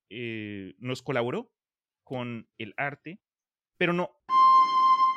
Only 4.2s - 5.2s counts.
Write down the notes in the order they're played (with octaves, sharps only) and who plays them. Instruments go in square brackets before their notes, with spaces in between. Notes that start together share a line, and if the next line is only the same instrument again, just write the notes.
[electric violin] C6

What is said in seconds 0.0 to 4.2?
eh, nos colaboró con el arte, pero no,